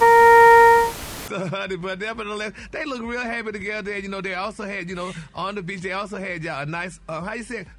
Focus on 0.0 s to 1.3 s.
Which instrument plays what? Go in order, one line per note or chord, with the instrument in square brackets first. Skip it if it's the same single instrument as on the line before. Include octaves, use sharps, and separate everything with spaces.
[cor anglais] A#4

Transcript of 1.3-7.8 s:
So, honey, but nevertheless, they look real happy together. And, you know, they also had, you know, on the beach, they also had, y'all, a nice, uh, how you say it?